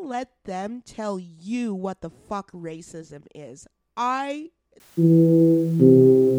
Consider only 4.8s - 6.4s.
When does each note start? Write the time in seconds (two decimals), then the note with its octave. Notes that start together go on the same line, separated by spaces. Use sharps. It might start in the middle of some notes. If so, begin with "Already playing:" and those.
4.98 E3
5.80 C3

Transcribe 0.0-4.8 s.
let them tell you what the fuck racism is. I